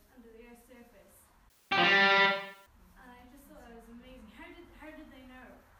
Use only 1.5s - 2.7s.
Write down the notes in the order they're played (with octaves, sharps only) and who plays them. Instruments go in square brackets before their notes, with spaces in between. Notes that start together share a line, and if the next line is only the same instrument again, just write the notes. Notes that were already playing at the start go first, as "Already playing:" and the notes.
[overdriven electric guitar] G4
F3
G3